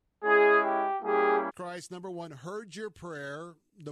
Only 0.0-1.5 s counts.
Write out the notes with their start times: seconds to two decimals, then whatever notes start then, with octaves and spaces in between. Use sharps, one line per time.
0.23 G#3 C#4 E4 G#4
0.63 G4
1.02 G3 A#3 C#4 E4 G4 G#4